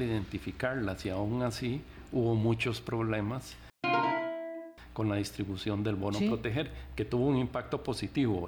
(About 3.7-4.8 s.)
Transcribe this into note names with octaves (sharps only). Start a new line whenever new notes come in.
F4
A#4
E4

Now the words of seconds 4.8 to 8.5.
con la distribución del bono proteger, que tuvo un impacto positivo.